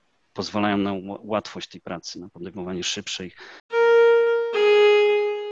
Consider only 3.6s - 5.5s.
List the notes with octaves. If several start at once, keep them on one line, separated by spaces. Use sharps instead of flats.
A#4
G#4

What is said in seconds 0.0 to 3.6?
pozwalają na łatwość tej pracy, na podejmowanie szybszych